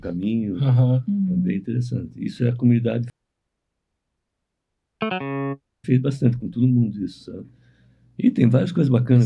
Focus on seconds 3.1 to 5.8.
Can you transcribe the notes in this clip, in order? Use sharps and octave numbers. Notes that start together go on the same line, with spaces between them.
A3
F#3
C#3